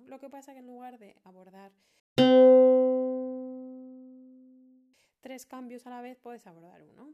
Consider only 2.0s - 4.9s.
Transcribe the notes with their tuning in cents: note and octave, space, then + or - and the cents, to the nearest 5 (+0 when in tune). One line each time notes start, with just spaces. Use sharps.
C4 -30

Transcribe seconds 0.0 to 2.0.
Lo que pasa es que en lugar de abordar